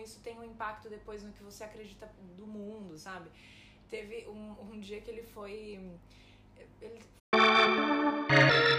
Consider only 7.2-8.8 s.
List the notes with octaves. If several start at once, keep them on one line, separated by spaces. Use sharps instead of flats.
A3 F#4 A4 G5 D6
D4
C#3 D#4 C#5 D#5 F5 F#6
A#4 E6 A6